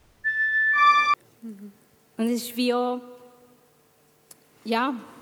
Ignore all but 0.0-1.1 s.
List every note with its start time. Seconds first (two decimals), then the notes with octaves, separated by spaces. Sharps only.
0.25 A6
0.79 D6